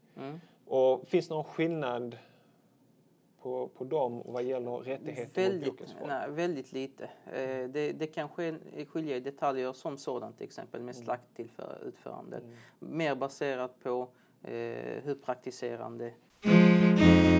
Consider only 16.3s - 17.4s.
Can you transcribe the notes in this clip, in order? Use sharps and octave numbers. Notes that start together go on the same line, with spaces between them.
F3 G#3
F2 D#4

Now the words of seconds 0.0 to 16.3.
Mm. Och finns det någon skillnad på, på dem vad gäller rättigheter mot Väldigt, bokens folk? nej, väldigt lite. Eh, det, det kan skilja i detaljer som sådant till exempel med Mm. slaktutförandet. Mer baserat på eh, hur praktiserande